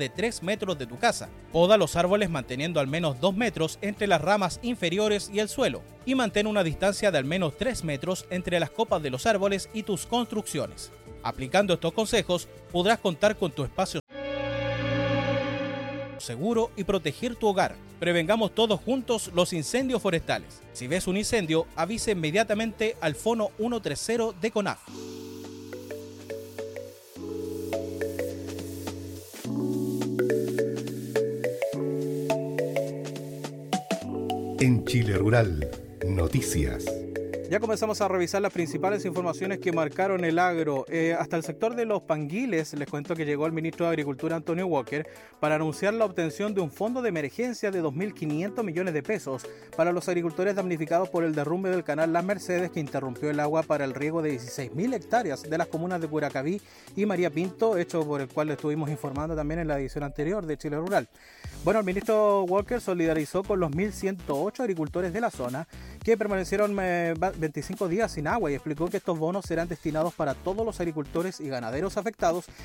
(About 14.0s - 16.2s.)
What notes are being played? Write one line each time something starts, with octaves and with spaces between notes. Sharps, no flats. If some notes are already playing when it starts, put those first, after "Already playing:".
A#1 C4 D4 C#5 G#5